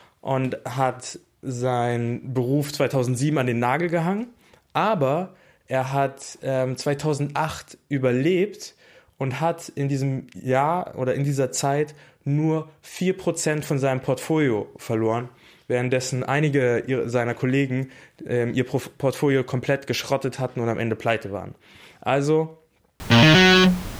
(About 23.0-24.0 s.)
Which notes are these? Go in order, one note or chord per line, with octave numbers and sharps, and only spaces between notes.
A#2
D#3
F#3